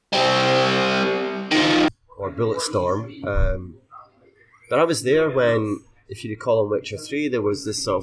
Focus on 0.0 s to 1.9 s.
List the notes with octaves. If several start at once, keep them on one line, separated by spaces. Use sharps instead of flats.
G3 C4
D#3 F3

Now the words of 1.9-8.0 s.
or Bulletstorm. Um, but I was there when, if you recall, on Witcher Three, there was this sort